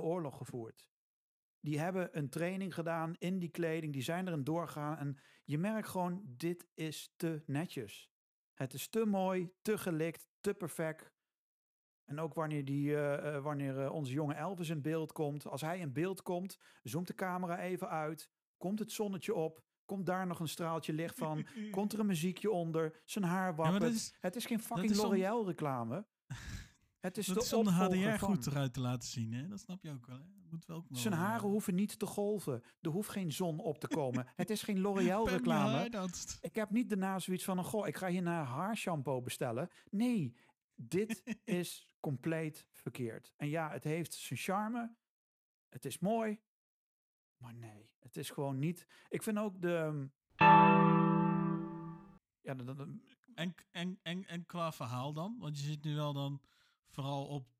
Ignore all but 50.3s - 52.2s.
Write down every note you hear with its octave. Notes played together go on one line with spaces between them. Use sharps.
E3 G3 A5